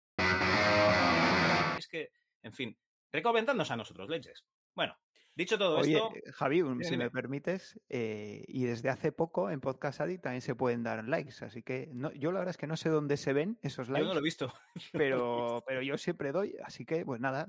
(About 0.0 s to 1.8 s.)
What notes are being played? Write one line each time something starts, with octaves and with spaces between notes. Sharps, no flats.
F#2
F#2
G#2
F#2
F2
E2
F2
F#2
E2
F2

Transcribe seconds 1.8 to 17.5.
es que, en fin, recomendadnos a nosotros, leches. Bueno, dicho todo Oye, esto, eh, Javi, un- si me permites, eh, y desde hace poco en Podcast Addict también se pueden dar likes, así que no, yo la verdad es que no sé dónde se ven esos yo likes, no lo he visto. pero, pero yo siempre doy, así que pues nada,